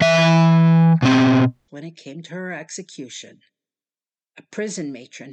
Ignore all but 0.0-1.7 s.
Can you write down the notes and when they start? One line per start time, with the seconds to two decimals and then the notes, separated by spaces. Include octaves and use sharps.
0.01 E3 E5
1.02 B2 C4